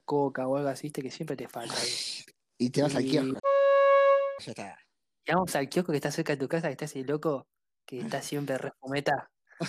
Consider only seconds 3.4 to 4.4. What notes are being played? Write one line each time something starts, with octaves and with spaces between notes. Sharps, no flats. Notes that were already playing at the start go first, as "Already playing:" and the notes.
C#5